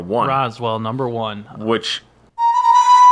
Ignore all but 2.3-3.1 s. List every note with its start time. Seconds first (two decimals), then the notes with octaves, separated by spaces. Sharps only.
2.38 A#5
2.53 B5
2.63 A#5
2.73 B5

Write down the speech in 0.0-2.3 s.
1 Roswell, number one. which